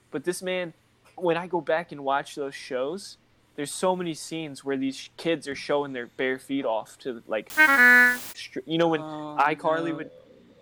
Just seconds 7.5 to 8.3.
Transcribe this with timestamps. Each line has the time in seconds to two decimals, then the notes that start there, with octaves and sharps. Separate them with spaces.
7.58 D#4
7.67 C#4
7.76 B3